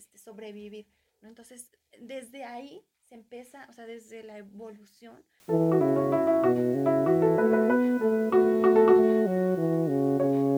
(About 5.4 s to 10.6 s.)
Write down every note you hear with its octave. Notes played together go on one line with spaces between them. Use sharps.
E3 A4
F#4
C#3 E4
C#4
E4
E4
B2 F#4
C#3
E4
E3 F#4
A4
A3 B4
B4
B3 B4
A3 A4
A3 F#4
F#4
A4
F#4
A3
F#3
E3
C#3
C#3 C#5